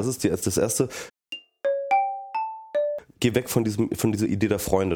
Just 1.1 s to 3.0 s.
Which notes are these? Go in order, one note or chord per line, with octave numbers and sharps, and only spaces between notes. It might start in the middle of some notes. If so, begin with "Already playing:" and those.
F7
C#5
G5
A5
D5